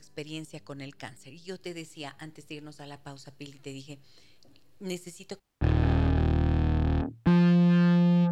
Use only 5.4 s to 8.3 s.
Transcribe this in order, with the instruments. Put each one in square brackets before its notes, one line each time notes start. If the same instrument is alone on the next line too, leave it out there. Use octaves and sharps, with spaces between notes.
[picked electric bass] D#1
F3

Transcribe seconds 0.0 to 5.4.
experiencia con el cáncer. Y yo te decía, antes de irnos a la pausa, Pili, te dije, necesito